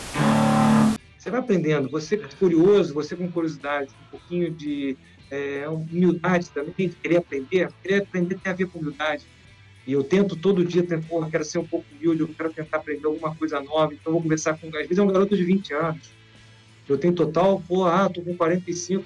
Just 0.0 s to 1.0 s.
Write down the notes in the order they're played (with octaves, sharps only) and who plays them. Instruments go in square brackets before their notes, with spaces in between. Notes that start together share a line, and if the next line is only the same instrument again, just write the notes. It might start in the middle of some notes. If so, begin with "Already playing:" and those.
[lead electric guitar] A2 D3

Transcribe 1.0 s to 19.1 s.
Você vai aprendendo. Você é curioso, você com curiosidade, um pouquinho de é, humildade também, de querer aprender. Querer aprender tem a ver com humildade e eu tento todo dia, porra, quero ser um pouco humilde, eu quero tentar aprender alguma coisa nova, então eu vou conversar com. Às vezes é um garoto de 20 anos. Eu tenho total, porra, ah, tô com 45,